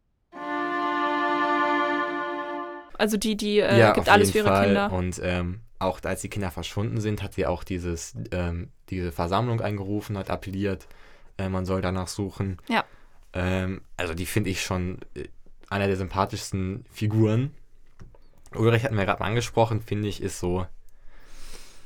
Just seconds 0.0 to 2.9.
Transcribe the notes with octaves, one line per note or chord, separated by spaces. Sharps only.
D4 F4